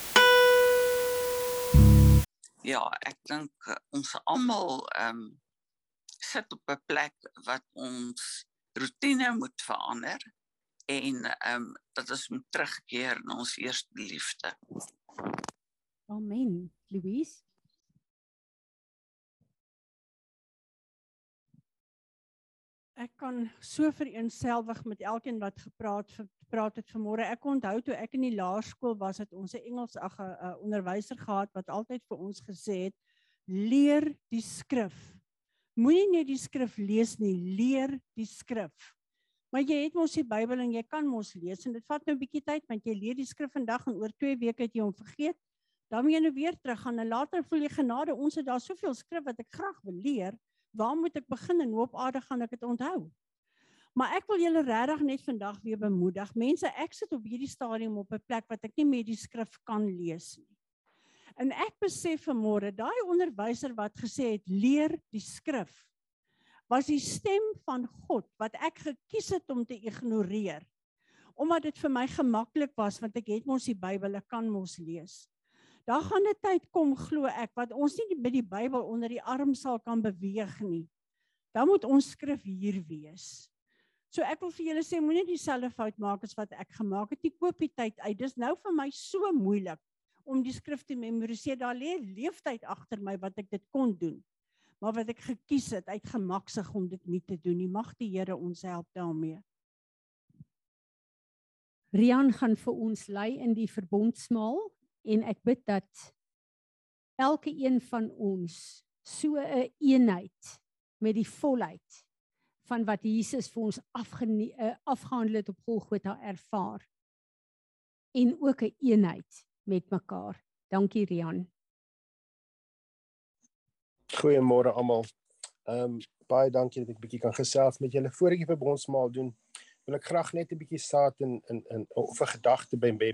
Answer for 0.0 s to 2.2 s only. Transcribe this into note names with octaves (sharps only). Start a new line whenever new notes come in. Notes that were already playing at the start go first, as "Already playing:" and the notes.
B4
C#2 G#2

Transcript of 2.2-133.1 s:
ja ek dink uh, ons almal ehm um, sit op 'n plek wat ons rotine moet verander en ehm um, dat ons moet terugkeer na ons eerste liefde. Amen. Louise? Ek kan so vereenselwig met elkeen wat gepraat gepraat het vanmôre. Ek onthou toe ek in die laerskool was, het ons 'n Engels ag 'n onderwyser gehad wat altyd vir ons gesê het: "Leer die skrif." Moenie net die skrif lees nie, leer die skrif. Maar jy het mos die Bybel en jy kan mos lees en dit vat nou 'n bietjie tyd want jy leer die skrif vandag en oor 2 weke het jy hom vergeet. Dan moet jy nou weer terug gaan en later voel jy genade ons het daar soveel skrif wat ek graag wil leer. Waar moet ek begin en hoe op aarde gaan ek dit onthou? Maar ek wil julle regtig net vandag weer bemoedig. Mense, ek sit op hierdie stadium op 'n plek wat ek nie meer die skrif kan lees nie. En ek besef vanmôre daai onderwyser wat gesê het leer die skrif was die stem van God wat ek gekies het om te ignoreer. Omdat dit vir my gemaklik was want ek het mos die Bybel, ek kan mos lees. Daar gaan 'n tyd kom glo ek wat ons nie by die Bybel onder die arm sal kan beweeg nie. Dan moet ons skrif hier wees. So ek wil vir julle sê moenie dieselfde fout maak as wat ek gemaak het. Ek koop die tyd uit. Dis nou vir my so moeilik om die skrif te memoriseer. Daar lê leeftyd agter my wat ek dit kon doen maar wat ek gekies het uit gemaksig om dit nie te doen nie. Mag die Here ons help daarmee. Rian gaan vir ons lei in die verbondsmaal en ek bid dat elke een van ons so 'n een eenheid met die volheid van wat Jesus vir ons uh, afgehandel het op Golgotha ervaar en ook 'n een eenheid met mekaar. Dankie Rian. Goeiemôre almal. Ehm um, baie dankie dat ek bietjie kan gesels met julle voor ek die verbondsmaal doen. Wil ek graag net 'n bietjie saad in in in of 'n gedagte by, by